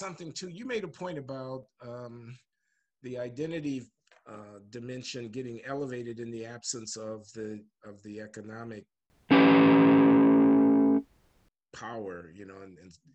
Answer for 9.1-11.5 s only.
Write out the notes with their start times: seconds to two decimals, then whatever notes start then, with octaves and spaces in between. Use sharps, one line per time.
9.31 A3 C#4 G4 B4